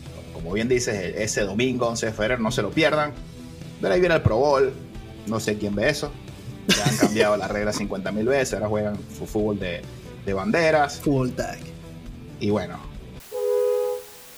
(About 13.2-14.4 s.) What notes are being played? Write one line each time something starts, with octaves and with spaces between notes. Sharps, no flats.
G#4 B4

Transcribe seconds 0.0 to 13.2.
Como bien dices, ese domingo 11 de febrero no se lo pierdan. De ahí viene el Pro Bowl. No sé quién ve eso. Ya han cambiado las reglas 50 mil veces. Ahora juegan fútbol de, de banderas. Fútbol tag. Y bueno,